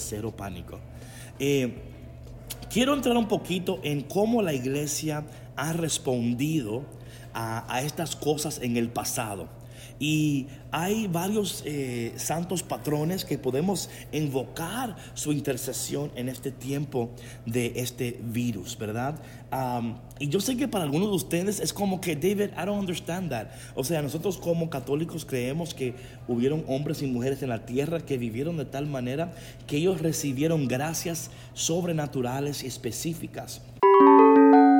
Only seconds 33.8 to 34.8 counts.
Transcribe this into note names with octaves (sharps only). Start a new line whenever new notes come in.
G4 B5
C#6
C#4
A5
A4
C#4
C#4 F#5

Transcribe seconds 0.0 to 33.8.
cero pánico. Eh, Quiero entrar un poquito en cómo la iglesia ha respondido a, estas cosas en el pasado. Y hay varios eh, santos patrones que podemos invocar su intercesión en este tiempo de este virus, ¿verdad? Um, y yo sé que para algunos de ustedes es como que, David, I don't understand that. O sea, nosotros como católicos creemos que hubieron hombres y mujeres en la tierra que vivieron de tal manera que ellos recibieron gracias sobrenaturales y específicas.